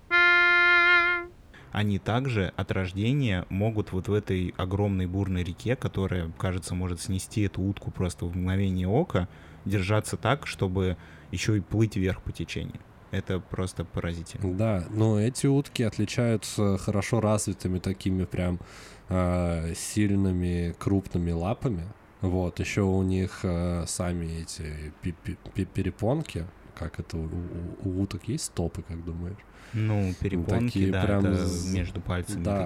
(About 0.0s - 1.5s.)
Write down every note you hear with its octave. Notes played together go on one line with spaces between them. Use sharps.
F4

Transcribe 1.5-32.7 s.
они также от рождения могут вот в этой огромной бурной реке, которая, кажется, может снести эту утку просто в мгновение ока, держаться так, чтобы еще и плыть вверх по течению. Это просто поразительно. Да, но эти утки отличаются хорошо развитыми такими прям э, сильными крупными лапами. Вот, еще у них э, сами эти перепонки, как это у, у, у уток есть стопы, как думаешь? Ну, перепонки, такие да, прям это между пальцами да.